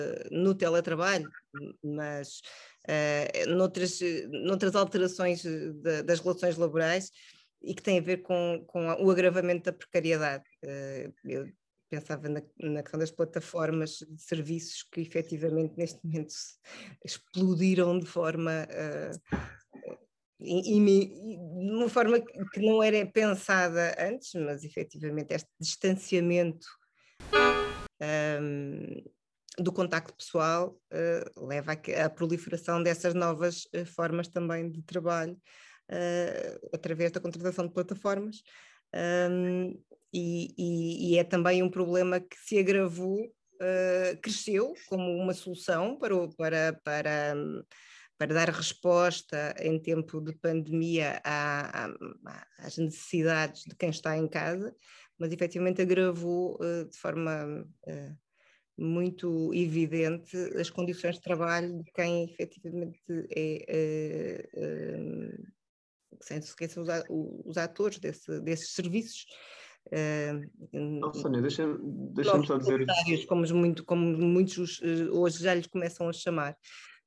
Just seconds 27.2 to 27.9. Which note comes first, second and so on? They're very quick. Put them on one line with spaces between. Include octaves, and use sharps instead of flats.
G#4 D4 B3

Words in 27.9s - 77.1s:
um, do contacto pessoal uh, leva à proliferação dessas novas uh, formas também de trabalho uh, através da contratação de plataformas. Um, e, e, e, é também um problema que se agravou, uh, cresceu como uma solução para, o, para, para, para dar resposta em tempo de pandemia à, à, às necessidades de quem está em casa, mas efetivamente agravou uh, de forma uh, muito evidente as condições de trabalho de quem efetivamente é. Sem se esquecer os, os atores desse, desses serviços, Uh, Sónia, deixa-me deixa só dizer. Como, muito, como muitos eh, hoje já lhes começam a chamar.